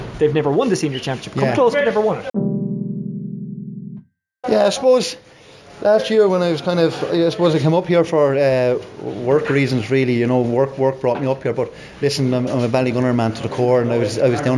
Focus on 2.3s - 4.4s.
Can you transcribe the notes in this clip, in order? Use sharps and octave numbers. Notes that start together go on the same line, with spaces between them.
C3 D#3 F3 G3 G#3 A#3